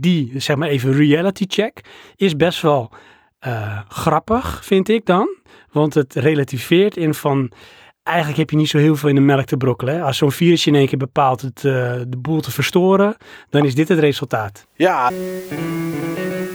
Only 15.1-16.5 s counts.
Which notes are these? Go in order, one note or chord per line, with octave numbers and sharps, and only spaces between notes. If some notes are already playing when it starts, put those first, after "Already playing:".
Already playing: F#3
D3
E3
D3
E3
F#3
F#3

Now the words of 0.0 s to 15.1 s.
die, zeg maar even reality check, is best wel eh, grappig, vind ik dan. Want het relativeert in van, eigenlijk heb je niet zo heel veel in de melk te brokkelen. Hè? Als zo'n virus in één keer bepaalt het, eh, de boel te verstoren, dan is dit het resultaat. Ja,